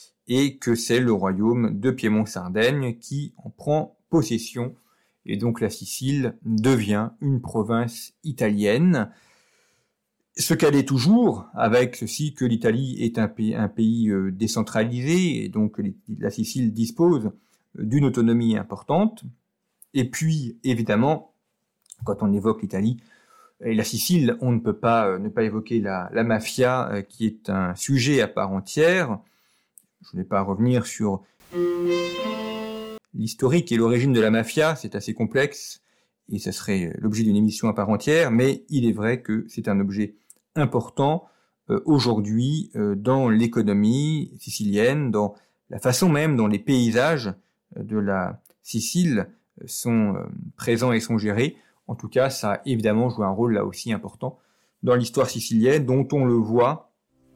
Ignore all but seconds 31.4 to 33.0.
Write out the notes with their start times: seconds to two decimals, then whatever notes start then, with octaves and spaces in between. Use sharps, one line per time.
31.51 F3
31.88 C5
32.21 A3